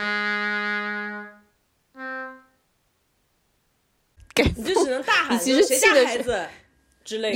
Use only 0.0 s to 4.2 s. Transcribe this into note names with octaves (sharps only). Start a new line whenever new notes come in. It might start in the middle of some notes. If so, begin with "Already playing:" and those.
Already playing: G#3
C4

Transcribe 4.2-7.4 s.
给你就只能大喊你其实谁气的是孩子之类的。